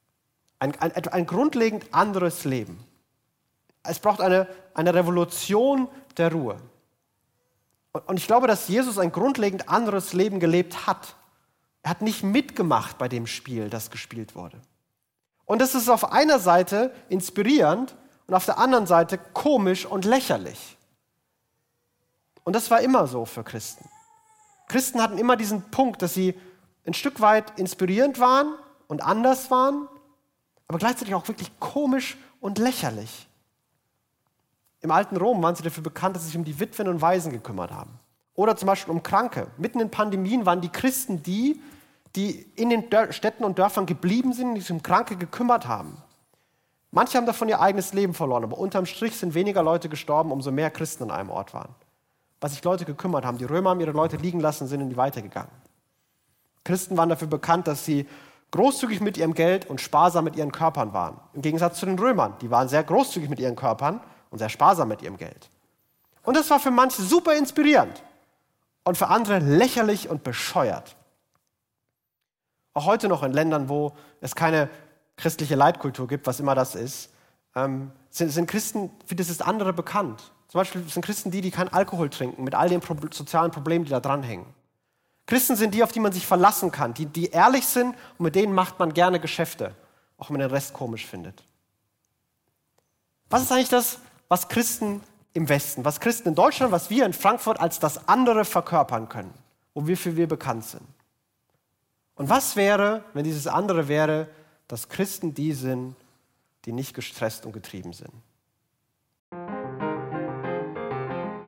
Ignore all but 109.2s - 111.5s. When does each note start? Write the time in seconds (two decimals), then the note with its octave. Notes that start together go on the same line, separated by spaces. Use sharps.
109.32 F3
109.48 G#3 C4
109.64 C3
109.80 D#3 G#3 D#4 A#4
109.96 C3
110.11 D#3 C4 F4 C5
110.28 C3
110.43 F3 C4 G#4 C5
110.59 D#3
110.75 A#3 G#4 C5
110.91 C3
111.07 F3 C4 F4
111.23 G#3